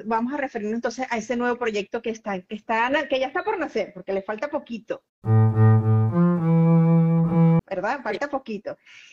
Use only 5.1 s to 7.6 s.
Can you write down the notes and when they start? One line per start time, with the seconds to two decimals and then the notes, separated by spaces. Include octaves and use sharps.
5.25 A2
5.54 A2
5.82 A2
6.12 F3
6.40 E3
7.27 E3